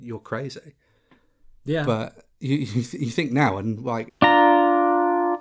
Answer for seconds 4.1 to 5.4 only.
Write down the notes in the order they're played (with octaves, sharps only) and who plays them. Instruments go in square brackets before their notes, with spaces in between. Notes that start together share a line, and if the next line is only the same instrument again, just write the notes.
[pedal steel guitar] D4 F4 A#5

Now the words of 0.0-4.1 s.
you're crazy. Yeah. But you you, th- you think now, and like